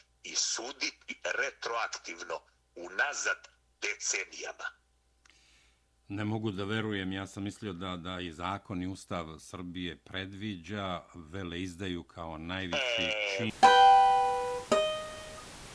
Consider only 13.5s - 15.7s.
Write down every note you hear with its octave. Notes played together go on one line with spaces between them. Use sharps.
B4 G5
D#5